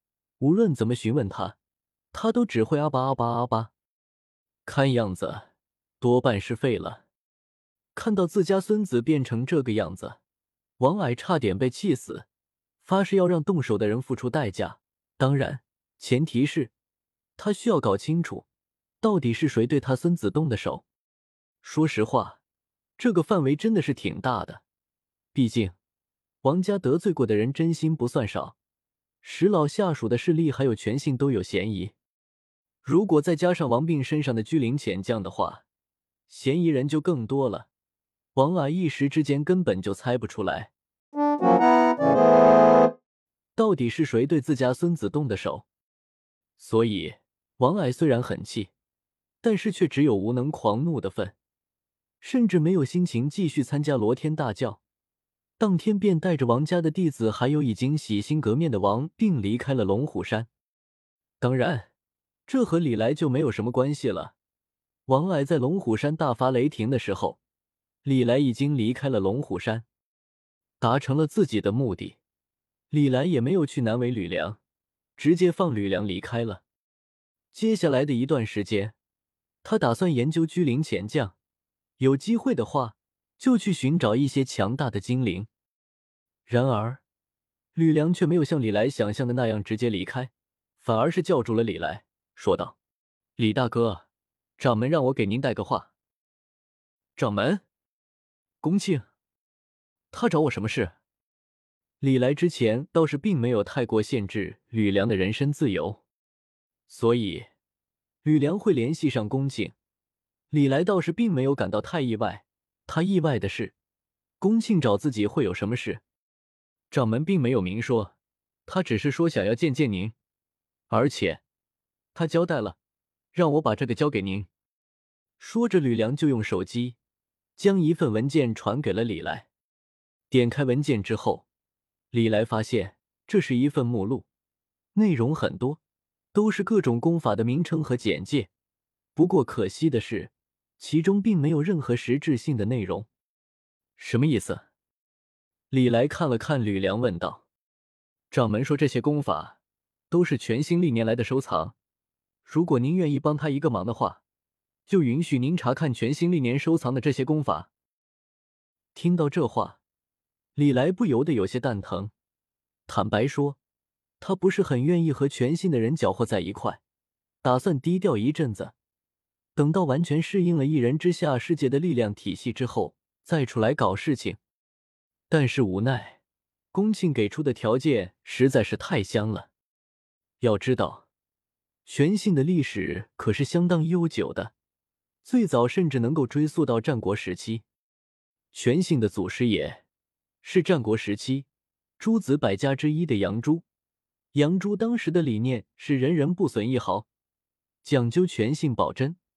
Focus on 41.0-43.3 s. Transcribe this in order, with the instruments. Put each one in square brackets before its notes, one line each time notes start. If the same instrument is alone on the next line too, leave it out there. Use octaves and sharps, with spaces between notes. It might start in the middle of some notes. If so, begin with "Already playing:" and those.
[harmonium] D4
F3 F#3 A#3 C#4 F#4
B3 E4 F#5 A#5
A2 C#3 E3 C#4 D5
E3 A3 B3 G#4 C5